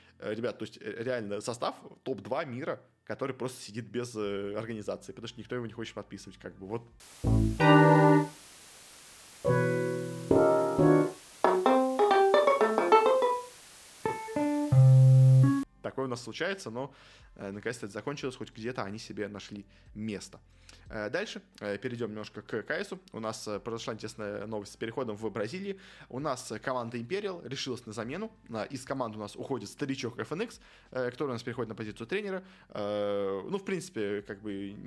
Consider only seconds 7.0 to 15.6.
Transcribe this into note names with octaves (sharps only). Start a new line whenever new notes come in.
A1 A2
D#3 D4 G4 B4 A#5
B2 E3 B4 C#5
C#4 D#4 F4 G4 A4 A#4
D#3 B3 D4 F4 F#4 C#5
F#3
C4
G#4
G4
D5
C#5
A3
F3
A4
C5
B4
A4
D4
C3
C#4